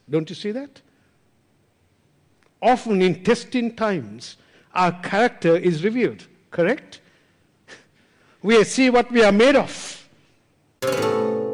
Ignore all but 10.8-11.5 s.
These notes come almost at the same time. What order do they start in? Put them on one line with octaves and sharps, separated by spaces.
C3 C#4 B3 A2 A3